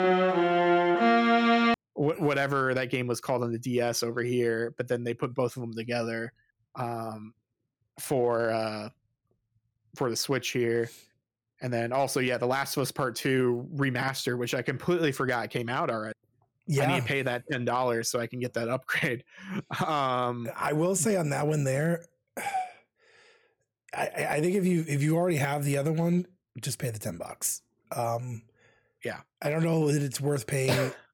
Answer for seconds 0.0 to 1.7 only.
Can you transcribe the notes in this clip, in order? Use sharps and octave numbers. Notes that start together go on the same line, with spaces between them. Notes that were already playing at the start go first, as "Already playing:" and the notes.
Already playing: F#3
F3
A#3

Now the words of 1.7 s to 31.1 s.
wh- whatever that game was called on the DS over here. But then they put both of them together um, for uh, for the Switch here. And then also, yeah, The Last of Us Part Two remaster, which I completely forgot came out already. Yeah. I need to pay that ten dollars so I can get that upgrade. Um, I will say on that one there, I, I think if you if you already have the other one, just pay the ten bucks. Um, yeah, I don't know that it's worth paying.